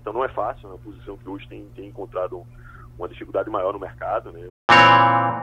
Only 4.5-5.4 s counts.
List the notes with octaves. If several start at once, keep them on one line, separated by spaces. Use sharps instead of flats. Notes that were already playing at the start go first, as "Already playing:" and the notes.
A#2 E3 C4 C#5